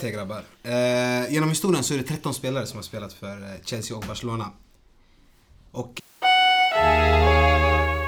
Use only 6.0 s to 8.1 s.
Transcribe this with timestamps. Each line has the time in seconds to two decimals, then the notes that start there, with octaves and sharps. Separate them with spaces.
6.23 F#5
6.74 D#2 G#4 E5 F5 A5
7.22 C#5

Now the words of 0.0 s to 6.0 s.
till er grabbar. Eh, genom historien så är det 13 spelare som har spelat för eh, Chelsea och Barcelona. Och